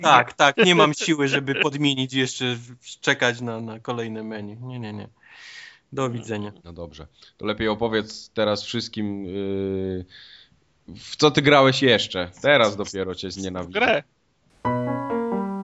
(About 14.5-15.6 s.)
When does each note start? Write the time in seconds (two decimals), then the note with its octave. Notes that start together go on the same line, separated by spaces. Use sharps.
14.65 B2 B5
14.87 C#4
15.10 A#3
15.32 G3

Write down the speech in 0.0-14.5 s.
Tak, tak, nie mam siły, żeby podmienić jeszcze, czekać na, na kolejne menu. Nie, nie, nie. Do widzenia. No dobrze. To lepiej opowiedz teraz wszystkim, yy, w co ty grałeś jeszcze. Teraz dopiero cię znienawidzę. W grę.